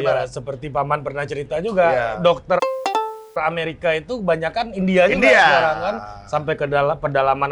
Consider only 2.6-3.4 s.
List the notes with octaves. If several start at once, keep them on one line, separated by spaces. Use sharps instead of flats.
C5
G4
A4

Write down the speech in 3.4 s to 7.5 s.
Amerika itu kebanyakan India juga India. sekarang kan, sampai ke dalam pedalaman